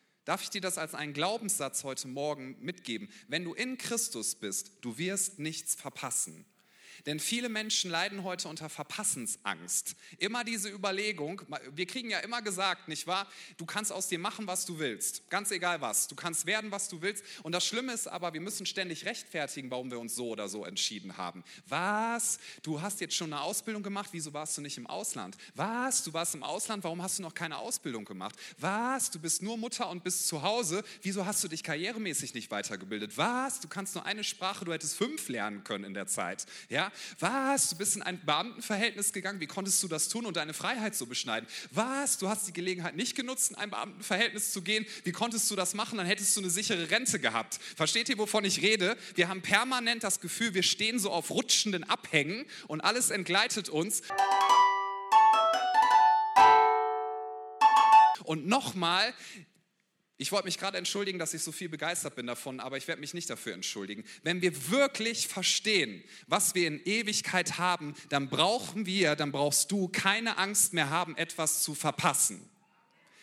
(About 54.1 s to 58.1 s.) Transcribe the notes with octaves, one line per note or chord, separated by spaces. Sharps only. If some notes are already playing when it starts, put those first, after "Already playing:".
Already playing: G4 D5
G5 B5
B5
C#6
B5 D6
A5 C#6
E5
F#5
A5
B5
F#5 A5
F#4 A4 D5 G5 B5
A5 C#6
A5 C#6
F#5 A5